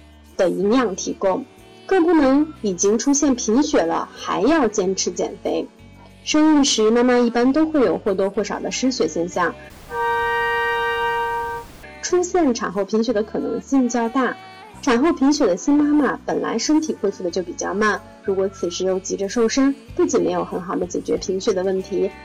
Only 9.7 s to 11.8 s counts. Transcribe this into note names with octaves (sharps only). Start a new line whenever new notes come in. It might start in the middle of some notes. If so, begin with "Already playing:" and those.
A#4 D5 G5 A#5